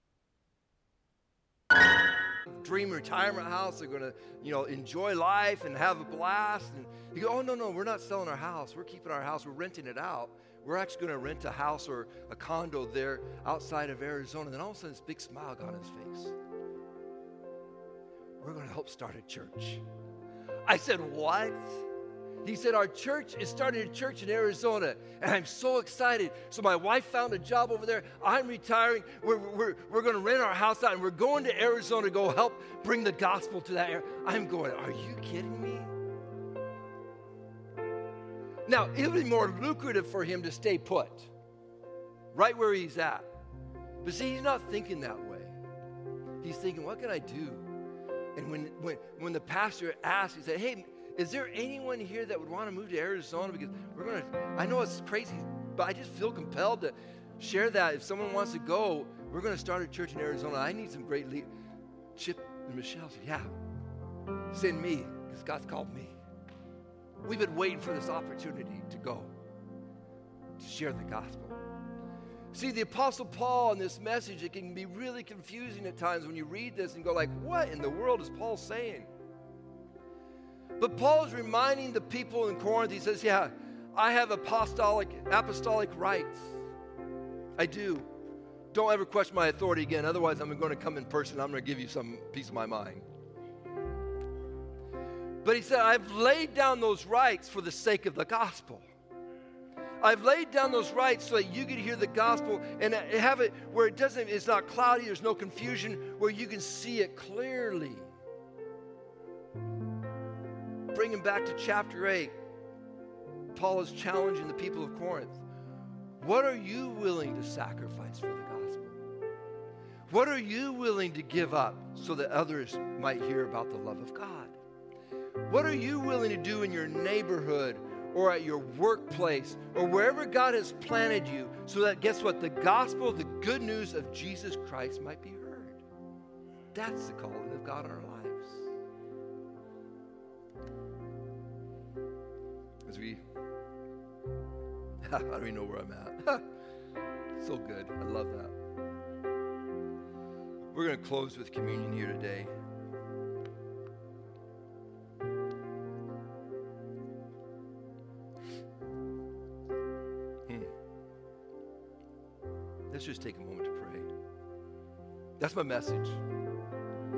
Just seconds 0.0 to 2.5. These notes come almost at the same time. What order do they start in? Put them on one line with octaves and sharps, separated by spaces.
F#6 G#6 A#6 F#7